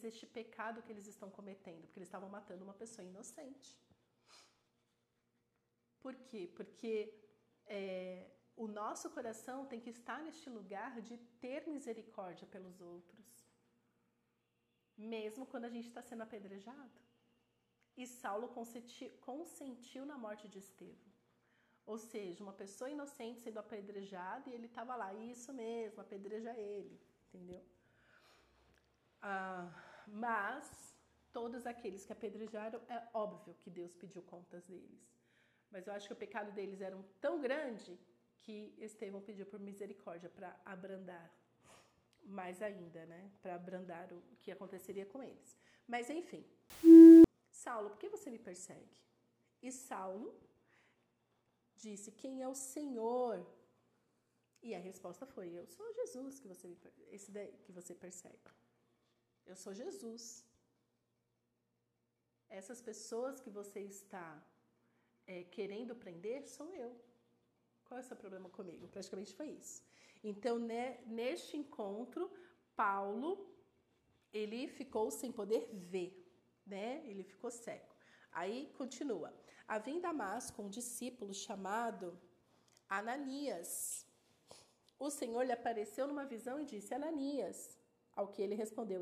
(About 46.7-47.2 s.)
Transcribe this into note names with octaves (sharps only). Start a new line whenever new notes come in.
E4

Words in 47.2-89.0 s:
Saulo, por que você me persegue? E Saulo disse: Quem é o Senhor? E a resposta foi: Eu sou Jesus que você, me, esse daí, que você persegue. Eu sou Jesus. Essas pessoas que você está é, querendo prender sou eu. Qual é o seu problema comigo? Praticamente foi isso. Então, né, neste encontro, Paulo ele ficou sem poder ver, né? Ele ficou cego. Aí continua. Havia em Damasco um discípulo chamado Ananias. O Senhor lhe apareceu numa visão e disse: Ananias. Ao que ele respondeu: